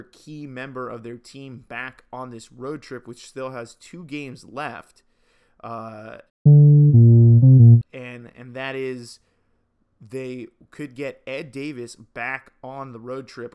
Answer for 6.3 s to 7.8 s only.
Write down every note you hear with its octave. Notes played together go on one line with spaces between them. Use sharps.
D3
A#2
C3
A#2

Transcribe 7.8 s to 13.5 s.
and and that is they could get Ed Davis back on the road trip,